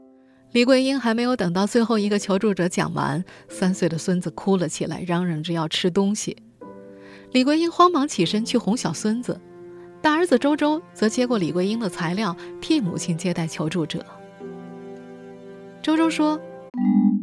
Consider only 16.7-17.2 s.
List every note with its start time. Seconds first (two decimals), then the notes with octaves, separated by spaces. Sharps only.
16.74 B3
16.78 G3
16.81 D4
16.85 G#3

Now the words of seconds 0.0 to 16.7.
李桂英还没有等到最后一个求助者讲完，三岁的孙子哭了起来，嚷嚷着要吃东西。李桂英慌忙起身去哄小孙子，大儿子周周则接过李桂英的材料，替母亲接待求助者。周周说。